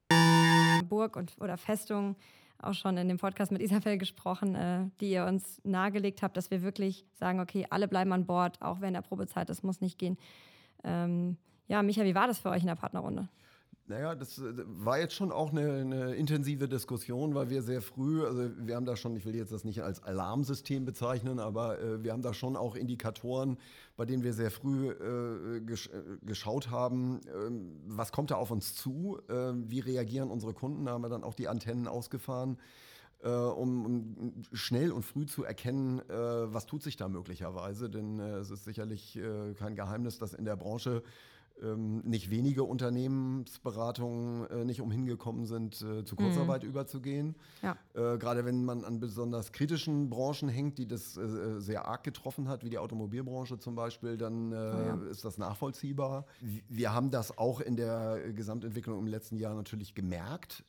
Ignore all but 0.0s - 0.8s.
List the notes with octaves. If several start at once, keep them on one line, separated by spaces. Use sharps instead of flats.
E3 A#5 A6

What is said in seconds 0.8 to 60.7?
Burg und, oder Festung auch schon in dem Podcast mit Isabel gesprochen, äh, die ihr uns nahegelegt habt, dass wir wirklich sagen, okay, alle bleiben an Bord, auch während der Probezeit, das muss nicht gehen. Ähm, ja, Micha, wie war das für euch in der Partnerrunde? Naja, das äh, war jetzt schon auch eine, eine, intensive Diskussion, weil wir sehr früh, also wir haben da schon, ich will jetzt das nicht als Alarmsystem bezeichnen, aber äh, wir haben da schon auch Indikatoren, bei denen wir sehr früh äh, gesch äh, geschaut haben, äh, was kommt da auf uns zu, äh, wie reagieren unsere Kunden, da haben wir dann auch die Antennen ausgefahren. Um, um, schnell und früh zu erkennen, was tut sich da möglicherweise. Denn es ist sicherlich kein Geheimnis, dass in der Branche ähm, nicht wenige Unternehmensberatungen äh, nicht umhin gekommen sind, äh, zu Kurzarbeit mhm. überzugehen. Ja. Äh, gerade wenn man an besonders kritischen Branchen hängt, die das äh, äh, sehr arg getroffen hat, wie die Automobilbranche zum Beispiel, dann äh, oh ja. ist das nachvollziehbar. Wir haben das auch in der Gesamtentwicklung im letzten Jahr natürlich gemerkt,